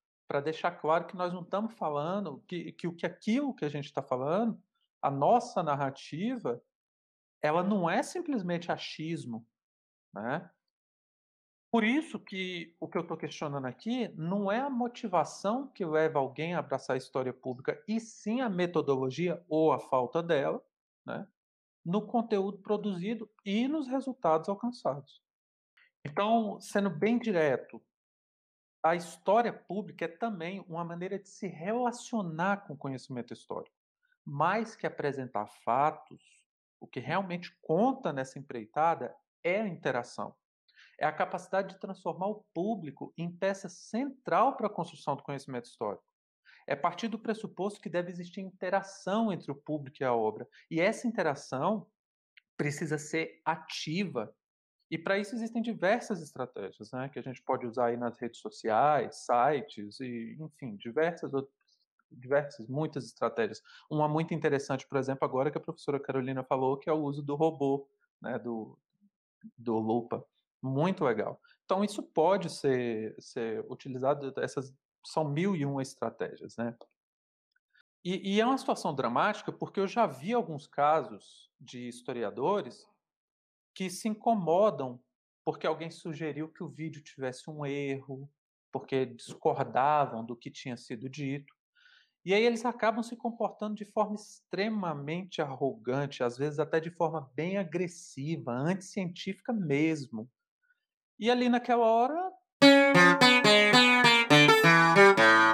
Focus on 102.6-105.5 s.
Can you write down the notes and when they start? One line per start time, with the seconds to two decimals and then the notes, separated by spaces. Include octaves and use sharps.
102.62 C#4
102.94 F3
103.21 B3
103.44 G#3
103.73 B3
104.04 A#3
104.30 D3
104.48 A4
104.64 E3
104.96 G3
105.17 A2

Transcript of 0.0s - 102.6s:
Para deixar claro que nós não estamos falando que, que, que aquilo que a gente está falando, a nossa narrativa, ela não é simplesmente achismo, né? Por isso que o que eu estou questionando aqui não é a motivação que leva alguém a abraçar a história pública, e sim a metodologia ou a falta dela, né, no conteúdo produzido e nos resultados alcançados. Então, sendo bem direto, a história pública é também uma maneira de se relacionar com o conhecimento histórico. Mais que apresentar fatos, o que realmente conta nessa empreitada é a interação é a capacidade de transformar o público em peça central para a construção do conhecimento histórico. É partir do pressuposto que deve existir interação entre o público e a obra. E essa interação precisa ser ativa. E para isso existem diversas estratégias, né, que a gente pode usar aí nas redes sociais, sites e, enfim, diversas outras diversas, muitas estratégias. Uma muito interessante, por exemplo, agora que a professora Carolina falou, que é o uso do robô, né, do, do Lupa. Muito legal. Então, isso pode ser, ser utilizado, essas são mil e uma estratégias, né? E, e, é uma situação dramática porque eu já vi alguns casos de historiadores que se incomodam porque alguém sugeriu que o vídeo tivesse um erro, porque discordavam do que tinha sido dito. E aí eles acabam se comportando de forma extremamente arrogante, às vezes até de forma bem agressiva, anticientífica mesmo. E ali naquela hora